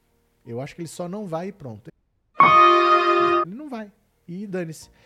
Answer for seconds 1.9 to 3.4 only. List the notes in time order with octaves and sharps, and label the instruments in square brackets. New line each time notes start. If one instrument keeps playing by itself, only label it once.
[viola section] F4 G4 D#5 [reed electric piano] C#6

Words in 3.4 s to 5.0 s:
Ele não vai. e dane-se.